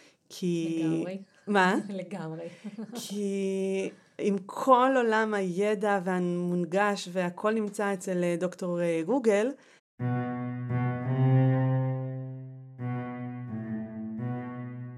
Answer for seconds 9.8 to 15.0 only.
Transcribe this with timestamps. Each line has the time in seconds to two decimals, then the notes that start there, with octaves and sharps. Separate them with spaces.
10.00 B2
10.70 B2
11.04 C3
12.79 B2
13.49 A2
14.19 B2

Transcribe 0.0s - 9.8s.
כי... לגמרי. מה? לגמרי. כי עם כל עולם הידע והמונגש והכל נמצא אצל אה, דוקטור אה, גוגל,